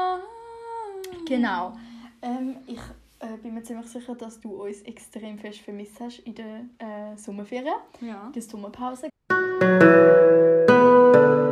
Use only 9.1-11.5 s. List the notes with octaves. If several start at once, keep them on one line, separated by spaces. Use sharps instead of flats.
F#4
F#3
E3
B3
D3